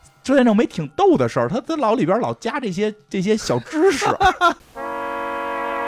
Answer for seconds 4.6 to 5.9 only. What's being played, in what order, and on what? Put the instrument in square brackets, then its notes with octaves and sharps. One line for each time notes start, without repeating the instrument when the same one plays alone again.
[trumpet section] A#3 C#4 E4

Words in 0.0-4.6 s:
周先生没挺逗的事儿，他他老里边老加这些这些小知识